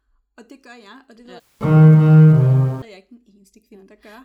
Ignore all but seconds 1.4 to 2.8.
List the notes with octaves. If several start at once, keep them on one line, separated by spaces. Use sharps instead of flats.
D#3
D#3
C3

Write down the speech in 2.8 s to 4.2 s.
jeg ikke den eneste kvinde, der gør.